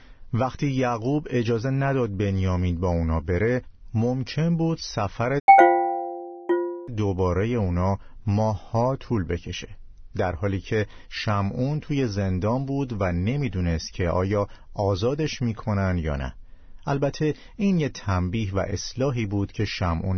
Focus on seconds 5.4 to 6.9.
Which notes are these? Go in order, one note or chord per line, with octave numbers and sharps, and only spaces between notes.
G5
F4 C5 F5
F4 C5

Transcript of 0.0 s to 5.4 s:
وقتی یعقوب اجازه نداد بنیامین با اونا بره ممکن بود سفر